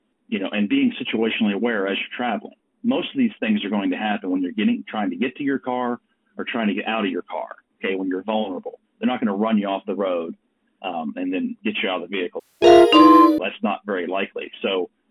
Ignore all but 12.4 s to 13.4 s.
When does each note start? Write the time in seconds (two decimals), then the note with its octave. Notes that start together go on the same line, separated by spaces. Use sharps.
12.62 F4 G#4 A#4 E5 F5
12.92 D#4 E4 B4 D5 C6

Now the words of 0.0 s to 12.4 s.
you know, and being situationally aware as you're traveling. Most of these things are going to happen when you're getting trying to get to your car or trying to get out of your car. Okay, when you're vulnerable, they're not going to run you off the road um, and then get you out of the vehicle.